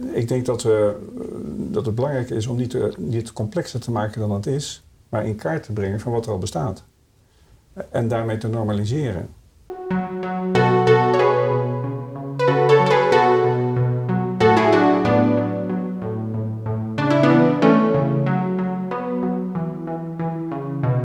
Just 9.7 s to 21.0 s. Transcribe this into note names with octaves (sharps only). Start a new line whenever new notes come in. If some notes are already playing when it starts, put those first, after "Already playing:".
Already playing: F#4
F#3
F#3
B2 F#4 A4
B2 F#4 A4
C#5
B2 G#4 B4
B2
C#3
C#3
B4
C#3 F#4 A4
A4 C#5
F#3
A4
G#4 B4
B2 F#4 A4
B2
B2
F#3
A2 F#4 A4
E4 G#4
F#3 D4 F#4
A2 B3 D4
F#3
F#3
A2
A2
A2
C#3 D4
E4
B3 D4
E3
E3 A3 C#4
C#3
F#3
F#3
F#3 B3
F#3
E3
E3
E3
C#3
B2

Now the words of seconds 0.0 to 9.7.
ik denk dat, we, eh, dat het belangrijk is om niet, te, niet complexer te maken dan het is, maar in kaart te brengen van wat er al bestaat. En daarmee te normaliseren.